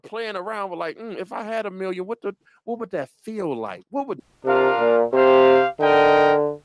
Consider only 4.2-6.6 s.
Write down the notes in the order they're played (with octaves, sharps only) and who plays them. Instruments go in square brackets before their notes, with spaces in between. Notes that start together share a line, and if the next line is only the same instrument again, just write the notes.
[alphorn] C3 [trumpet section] D4 F4 A#4 F5
[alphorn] A#2
[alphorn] C3 [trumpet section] C4 G4 C5 F5
[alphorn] D3 [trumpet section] D#4 A#4 D#5 G5